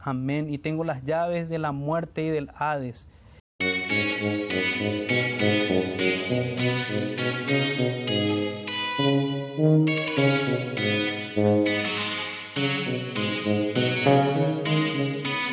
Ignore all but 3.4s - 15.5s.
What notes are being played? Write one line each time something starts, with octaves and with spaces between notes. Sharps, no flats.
F#2 F#4
G#2 C#4
G#2
F#2 B3
G#2
B2 C#4
G#2 B3
F#2
F#2 G#3
B2
B2 B3
G#2
B2 C#4
C#3 D#4
B2
G#2 G#4
B4
C#3
D#3
C#5
C#5
B4
C#3 C#4
B2
G#2 B3
G#2
B3
F#3
G#3
C#3 F#3
B2
G#2 G#3
G#2
B2 F#3
C#3
D#3
D#3 G#3
C#3
B3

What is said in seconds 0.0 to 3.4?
Amén. Y tengo las llaves de la muerte y del Hades.